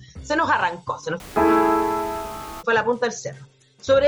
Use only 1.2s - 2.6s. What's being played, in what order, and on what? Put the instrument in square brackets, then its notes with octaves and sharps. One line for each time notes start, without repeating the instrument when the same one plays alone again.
[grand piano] A3 E4 G#4